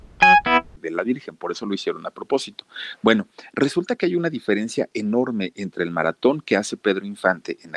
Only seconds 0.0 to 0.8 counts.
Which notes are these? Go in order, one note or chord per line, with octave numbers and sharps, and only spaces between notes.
F#3 G#5
B3 E4